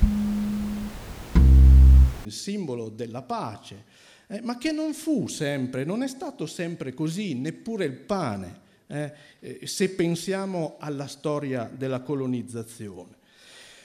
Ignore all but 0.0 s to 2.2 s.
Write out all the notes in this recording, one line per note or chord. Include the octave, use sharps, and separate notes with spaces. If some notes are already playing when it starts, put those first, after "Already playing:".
G#3
C2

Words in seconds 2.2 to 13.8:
il simbolo della pace, eh, ma che non fu sempre, non è stato sempre così, neppure il pane eh, eh, se pensiamo alla storia della colonizzazione.